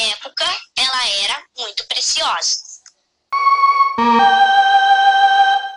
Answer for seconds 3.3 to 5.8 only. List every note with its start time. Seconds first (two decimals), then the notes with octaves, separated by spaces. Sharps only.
3.33 C#6
3.98 A#3
4.19 G5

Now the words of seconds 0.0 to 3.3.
época, ela era muito preciosa.